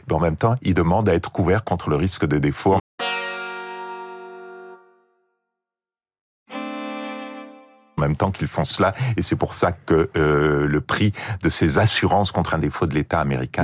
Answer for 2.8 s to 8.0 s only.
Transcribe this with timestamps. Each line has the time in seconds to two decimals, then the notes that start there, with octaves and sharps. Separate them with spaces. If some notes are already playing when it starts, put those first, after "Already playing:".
2.99 F#3 A#3
6.48 A3 C4 D4